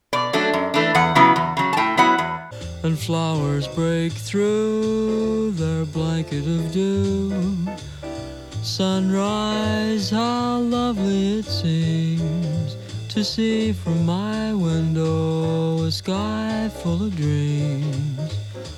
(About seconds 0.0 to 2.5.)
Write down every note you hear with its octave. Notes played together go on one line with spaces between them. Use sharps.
B2 D5
F#3 A3 D4
F#2
E3 A3 D4
E2 F#5
C#3 F#3 B3 E4
E2
C#3 F#3
A5
A2 G5
F#3 B3 E4 F#5
E2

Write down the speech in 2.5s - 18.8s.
and flowers break through their blanket of dew. Sunrise, how lovely it seems to see from my window a sky full of dreams.